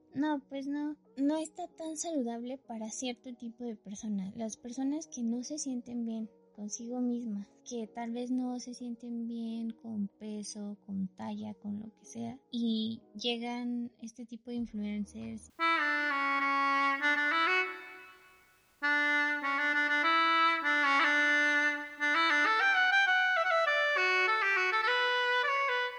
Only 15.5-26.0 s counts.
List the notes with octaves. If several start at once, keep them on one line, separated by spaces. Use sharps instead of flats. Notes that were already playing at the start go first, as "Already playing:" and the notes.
E4
D4
C#4
C#4
D4
D4
E4
F#4
D4
C#4
D4
D4
D4
E4
D4
C#4
E4
D4
D4
E4
D4
A4
G5
F#5
G5
F#5
E5
F#5
E5
D5
F#4
A4
G4
F#4
A4
A4
B4
D5
C#5
B4